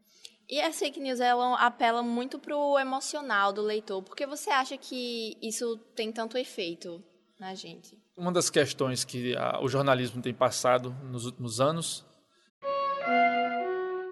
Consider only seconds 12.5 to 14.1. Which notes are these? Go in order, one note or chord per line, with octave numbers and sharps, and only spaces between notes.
C#5
B3 F5
F#4